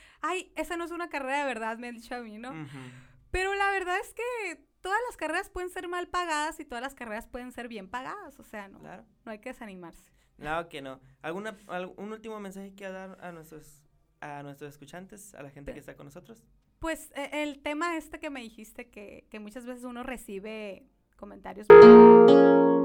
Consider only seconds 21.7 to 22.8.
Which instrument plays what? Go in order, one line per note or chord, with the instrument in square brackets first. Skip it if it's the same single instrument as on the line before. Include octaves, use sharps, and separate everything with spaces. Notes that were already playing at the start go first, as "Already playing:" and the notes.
Already playing: [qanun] F3 G#4 A#4
A#3
C#4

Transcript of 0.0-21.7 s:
ay, esa no es una carrera de verdad, me han dicho a mí, ¿no? Pero la verdad es que todas las carreras pueden ser mal pagadas y todas las carreras pueden ser bien pagadas, o sea, no, no hay que desanimarse. Claro que no. ¿Alguna, algún último mensaje que dar a nuestros a nuestros escuchantes, a la gente que está con nosotros? Pues e, el tema este que me dijiste, que, que muchas veces uno recibe comentarios